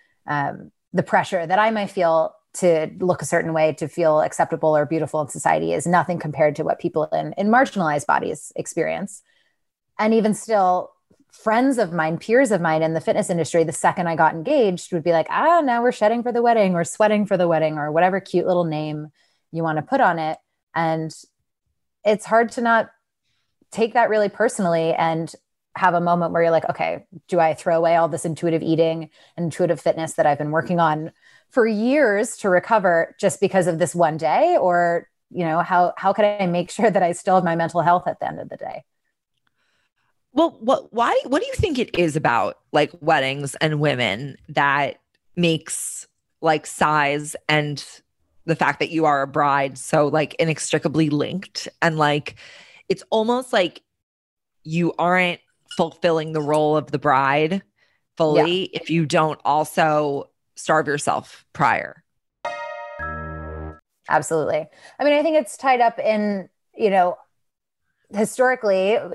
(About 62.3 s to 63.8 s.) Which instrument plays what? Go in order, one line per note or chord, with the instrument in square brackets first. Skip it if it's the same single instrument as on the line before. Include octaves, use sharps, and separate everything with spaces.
[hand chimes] D5 [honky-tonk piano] D#5 F5 A#5
[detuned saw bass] D#2 [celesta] E6 G#6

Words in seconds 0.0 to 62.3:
um, the pressure that I might feel to look a certain way to feel acceptable or beautiful in society is nothing compared to what people in, in marginalized bodies experience and even still friends of mine peers of mine in the fitness industry the second i got engaged would be like ah now we're shedding for the wedding or sweating for the wedding or whatever cute little name you want to put on it. And it's hard to not take that really personally and have a moment where you're like okay do i throw away all this intuitive eating intuitive fitness that i've been working on for years to recover just because of this one day? Or you know how how can i make sure that i still have my mental health at the end of the day Well, what why what do you think it is about like weddings and women that makes like size and the fact that you are a bride so like inextricably linked and like it's almost like you aren't fulfilling the role of the bride fully yeah. if you don't also starve yourself prior.